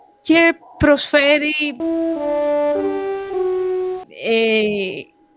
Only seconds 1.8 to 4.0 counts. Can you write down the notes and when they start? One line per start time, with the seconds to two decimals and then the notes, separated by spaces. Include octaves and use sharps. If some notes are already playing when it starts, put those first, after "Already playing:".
Already playing: E4
2.16 D4
2.75 G4
3.34 F#4